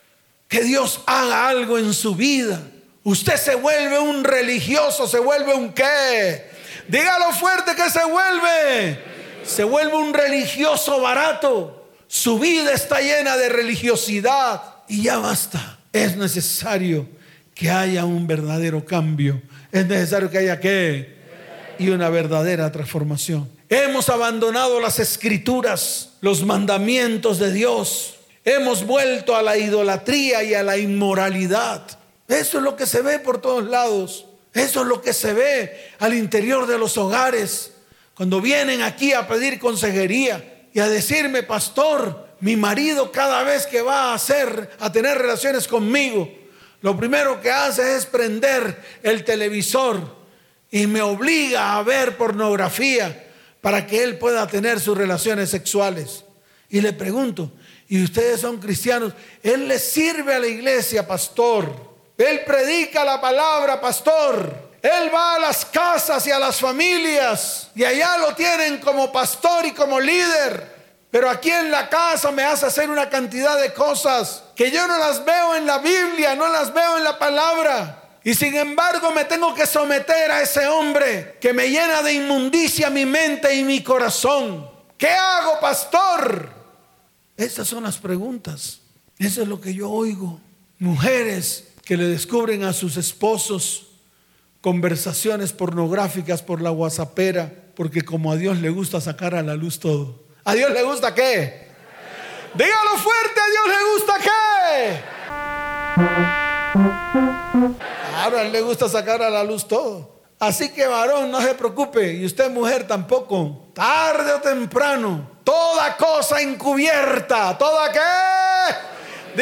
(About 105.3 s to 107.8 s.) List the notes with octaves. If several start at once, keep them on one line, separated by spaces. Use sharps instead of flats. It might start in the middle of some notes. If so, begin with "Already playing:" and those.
Already playing: D4
F3 D4
G3 F4
C4
B3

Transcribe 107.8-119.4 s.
Claro, a él le gusta sacar a la luz todo. Así que varón, no se preocupe, y usted mujer tampoco, tarde o temprano, toda cosa encubierta, toda qué?